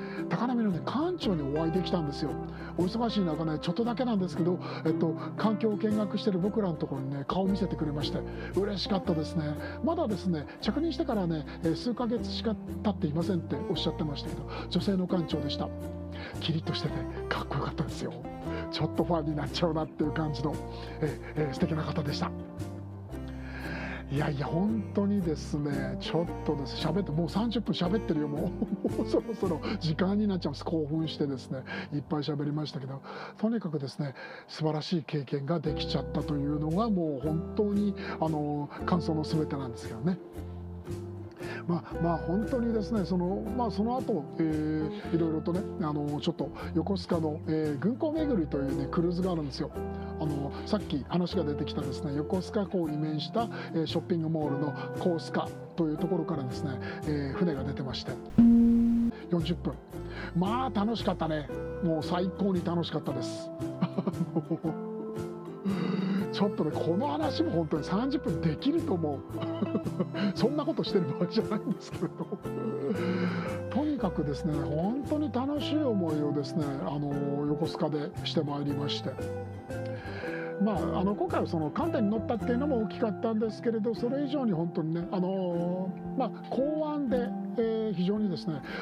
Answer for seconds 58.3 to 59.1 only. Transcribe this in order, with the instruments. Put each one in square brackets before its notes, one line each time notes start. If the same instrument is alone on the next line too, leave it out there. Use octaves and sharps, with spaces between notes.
[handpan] A#3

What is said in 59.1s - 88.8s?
40分 まあ楽しかったねもう最高に楽しかったです。ちょっとねこの話も本当に30分できると思う そんなことしてる場合じゃないんですけれどとにかくですね本当に楽しい思いをですねあの横須賀でしてまいりまして。まあ、あの今回はその艦隊に乗ったっていうのも大きかったんですけれどそれ以上に本当にねあの、まあ、港湾で、えー、非常にですね